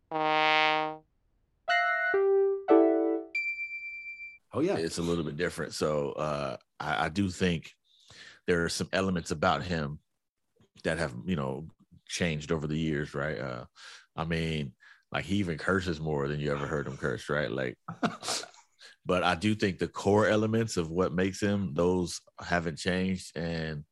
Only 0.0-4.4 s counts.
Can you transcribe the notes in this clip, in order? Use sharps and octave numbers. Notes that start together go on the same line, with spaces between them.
D#3
E5 F5 E6 F#6 A#6 C7
G4
E4 G4 A4 D5 E5 F#5
D7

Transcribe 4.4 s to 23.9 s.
Oh yeah, it's a little bit different. So uh, I, I do think there are some elements about him that have you know changed over the years, right? Uh, I mean, like he even curses more than you ever heard him curse, right? Like, but I do think the core elements of what makes him those haven't changed, and